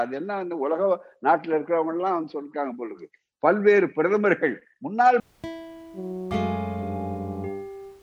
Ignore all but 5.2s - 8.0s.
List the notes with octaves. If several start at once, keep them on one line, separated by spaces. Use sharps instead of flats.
E4
F#3
F#2 G#3 A3 F5 G#5 D6
G2
G4